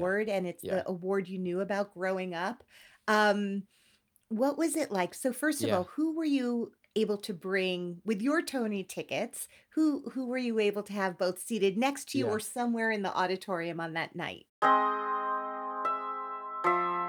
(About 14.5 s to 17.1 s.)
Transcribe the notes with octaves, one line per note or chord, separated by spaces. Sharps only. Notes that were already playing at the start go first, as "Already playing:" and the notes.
G#3 C4 D#5
E5
F3 E5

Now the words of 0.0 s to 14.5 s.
award and it's Yeah. the award you knew about growing up. Um what was it like? So first of Yeah. all, who were you able to bring with your Tony tickets? Who who were you able to have both seated next to you Yeah. or somewhere in the auditorium on that night?